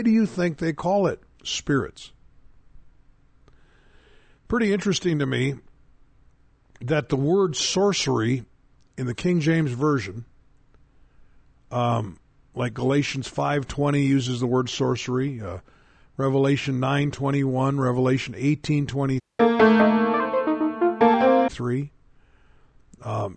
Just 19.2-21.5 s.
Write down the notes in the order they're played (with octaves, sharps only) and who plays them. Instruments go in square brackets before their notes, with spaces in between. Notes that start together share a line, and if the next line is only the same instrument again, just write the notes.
[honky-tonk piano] A#3 [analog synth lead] A4
[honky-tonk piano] A3 [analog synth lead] A4
[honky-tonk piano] A3 [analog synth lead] D#5
[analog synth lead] D5
C5
C5
D#4
D#4
F4
[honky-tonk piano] A#3 [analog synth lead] A4
[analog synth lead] G4
[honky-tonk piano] C4
[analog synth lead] F4